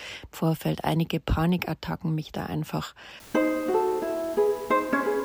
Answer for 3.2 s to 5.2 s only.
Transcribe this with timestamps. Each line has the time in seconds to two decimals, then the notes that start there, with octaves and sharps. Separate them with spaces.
3.34 D#4 C5
3.68 F#4
3.74 A4
4.02 E4
4.37 G#4 B4
4.70 D#4 C5
4.93 C#4 C#5
5.03 G#4 B4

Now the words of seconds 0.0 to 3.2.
im Vorfeld einige Panikattacken mich da einfach